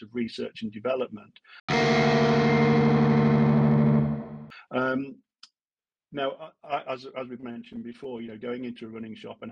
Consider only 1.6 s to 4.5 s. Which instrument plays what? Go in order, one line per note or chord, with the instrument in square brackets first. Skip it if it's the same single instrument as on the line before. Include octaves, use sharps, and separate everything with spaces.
[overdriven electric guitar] D2 A#3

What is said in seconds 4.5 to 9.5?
Um, now I, as, as we've mentioned before you know going into a running shop and